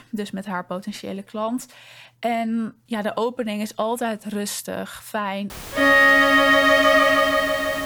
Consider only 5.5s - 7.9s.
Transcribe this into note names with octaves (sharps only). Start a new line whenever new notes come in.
C#4 D#5